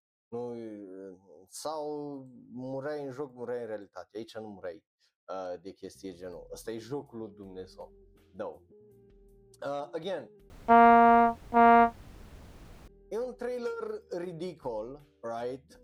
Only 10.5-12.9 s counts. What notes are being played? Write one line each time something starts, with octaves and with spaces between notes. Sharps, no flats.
A#3
A#3